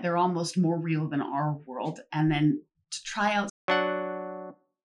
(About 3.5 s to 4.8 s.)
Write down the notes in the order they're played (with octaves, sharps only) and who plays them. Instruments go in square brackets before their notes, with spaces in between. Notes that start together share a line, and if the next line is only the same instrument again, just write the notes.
[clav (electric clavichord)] F#3 D4 F#5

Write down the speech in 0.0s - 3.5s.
they're almost more real than our world and then to try out